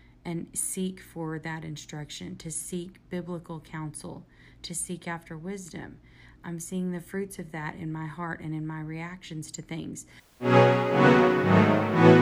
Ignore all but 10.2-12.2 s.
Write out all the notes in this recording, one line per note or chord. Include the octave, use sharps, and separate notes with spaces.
B2 F#3 C#4 G#4
D#2 C#3 F#3 B3 F#4
G#2 D#3 F#3 A3
A2 E3 B3 F#4